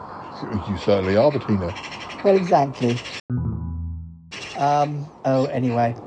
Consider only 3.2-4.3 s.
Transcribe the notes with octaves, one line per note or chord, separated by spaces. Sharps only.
B2
E2
A2
E2